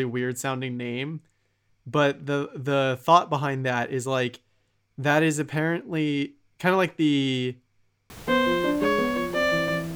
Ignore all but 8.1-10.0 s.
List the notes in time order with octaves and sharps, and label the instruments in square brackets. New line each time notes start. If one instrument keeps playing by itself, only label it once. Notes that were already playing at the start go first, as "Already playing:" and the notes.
[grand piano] B3 [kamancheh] C5
[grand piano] F3
D4
[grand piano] G#3 [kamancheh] C#5
[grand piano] B3
F3
[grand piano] C4 [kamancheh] D5
[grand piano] E3
E3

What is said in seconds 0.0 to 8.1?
weird sounding name, but the the thought behind that is like that is apparently kind of like the